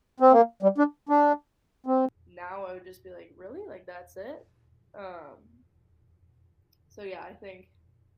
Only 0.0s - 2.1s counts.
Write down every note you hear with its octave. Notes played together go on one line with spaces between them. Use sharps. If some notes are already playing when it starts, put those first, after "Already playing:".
C4
A#3
G3
D4
D4
C4